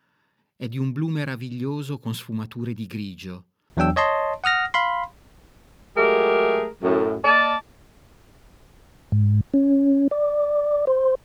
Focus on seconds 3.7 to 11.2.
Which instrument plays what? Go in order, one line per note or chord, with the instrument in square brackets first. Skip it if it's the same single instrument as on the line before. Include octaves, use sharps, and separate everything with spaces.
[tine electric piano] E2 F#3 D4 G5 E6
C#5 D#5 A5 C6
F#5 D#6 F6 A#6
F5 B5 C6
[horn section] F#3 G#3 A3 G4 G#4 A#4
F#2 A2
A#3 D5 D#5 A5
[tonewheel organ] G#2
C#4
D5
C5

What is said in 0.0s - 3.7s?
È di un blu meraviglioso con sfumature di grigio,